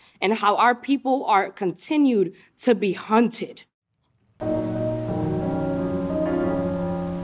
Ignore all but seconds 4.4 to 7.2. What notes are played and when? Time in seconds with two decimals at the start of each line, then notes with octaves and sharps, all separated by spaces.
4.41 A#2 F#3 D#4 F#4
4.75 D#4
5.08 F2 D#3 F#3
5.41 C#4
5.75 F#2 F3
6.10 D#4
6.26 C#4 F4
6.43 F2 F3 C#4